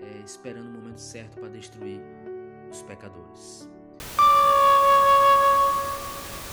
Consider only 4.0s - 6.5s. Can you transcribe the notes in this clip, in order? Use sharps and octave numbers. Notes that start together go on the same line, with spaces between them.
C#5 D6